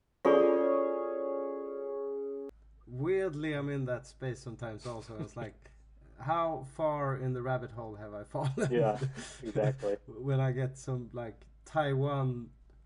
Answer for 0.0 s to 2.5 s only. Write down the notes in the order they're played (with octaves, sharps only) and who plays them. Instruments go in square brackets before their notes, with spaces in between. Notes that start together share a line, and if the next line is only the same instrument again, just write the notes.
[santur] C#4 G#4 C#5 [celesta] F4 A4 D5